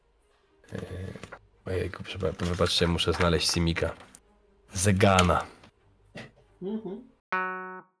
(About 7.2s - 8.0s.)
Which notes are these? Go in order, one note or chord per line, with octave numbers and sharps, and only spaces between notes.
F#3